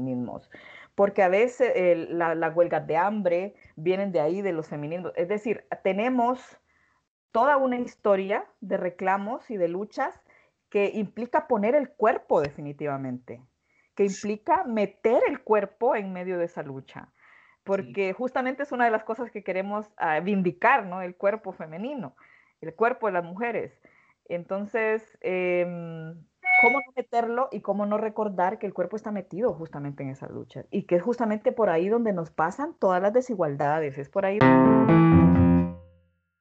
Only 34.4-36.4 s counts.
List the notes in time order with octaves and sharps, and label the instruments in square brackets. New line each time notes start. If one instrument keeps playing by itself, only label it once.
[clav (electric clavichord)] C3 [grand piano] E3
[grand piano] A3
E3
F2
F2